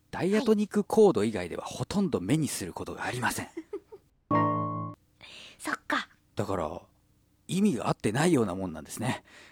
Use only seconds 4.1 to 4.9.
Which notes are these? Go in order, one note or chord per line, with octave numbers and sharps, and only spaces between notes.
A2 E3 D4 D5 A#5 C6 C#6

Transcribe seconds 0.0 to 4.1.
ダイアトニックコード以外ではほとんど目にすることがありません。